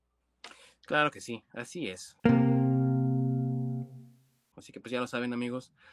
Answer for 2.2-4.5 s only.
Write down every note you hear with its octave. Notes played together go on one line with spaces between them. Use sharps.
C3 A#3